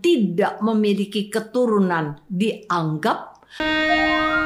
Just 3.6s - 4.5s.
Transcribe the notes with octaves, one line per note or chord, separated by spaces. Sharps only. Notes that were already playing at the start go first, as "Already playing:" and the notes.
Already playing: D#4
F5
G5
C6
D#6
F6